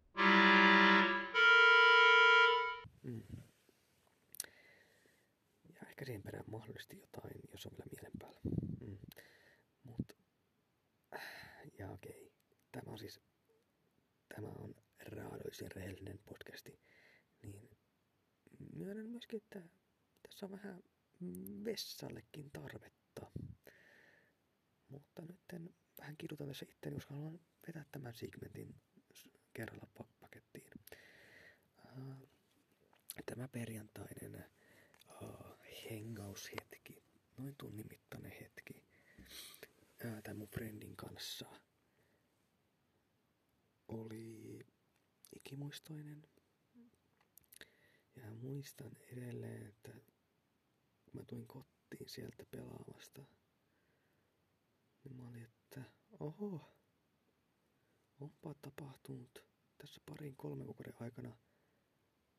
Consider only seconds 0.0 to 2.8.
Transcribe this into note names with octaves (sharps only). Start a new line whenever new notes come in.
F#3 G3 E4 F4 G4
A4 A#4 B5